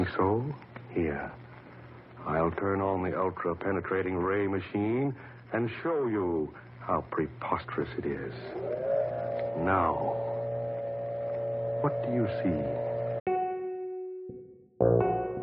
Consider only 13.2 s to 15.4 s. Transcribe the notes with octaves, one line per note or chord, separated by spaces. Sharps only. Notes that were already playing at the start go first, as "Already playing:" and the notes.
F#4
A#1
F#4